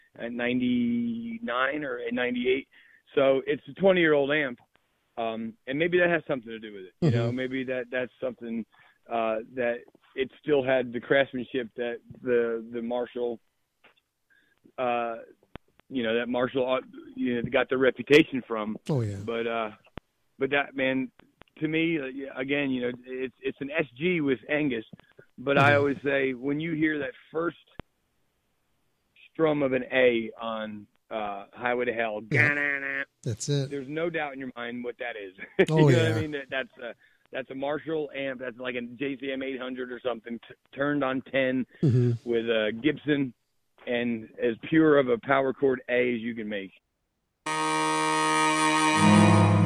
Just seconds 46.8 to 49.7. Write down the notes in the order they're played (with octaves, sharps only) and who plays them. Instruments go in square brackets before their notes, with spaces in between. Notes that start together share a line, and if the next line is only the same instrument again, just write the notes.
[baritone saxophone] D#3
[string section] G#2 E3 F3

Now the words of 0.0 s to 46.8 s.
at 99 or in 98, so it's a 20 year old amp. Um, and maybe that has something to do with it. You know, Mhm. maybe that that's something uh, that it still had the craftsmanship that the the Marshall, uh, you know, that Marshall, uh, you know, got the reputation from. Oh, yeah. But uh, but that man, to me, uh, again, you know, it's it's an SG with Angus. But I Mhm. always say when you hear that first strum of an A on uh, Highway to Hell, Yeah. That's it. there's no doubt in your mind what that is. Oh, you know yeah. what I mean? That, that's a that's a Marshall amp. That's like a JCM 800 or something, t- turned on 10 Mhm. with a Gibson, and as pure of a power chord A as you can make.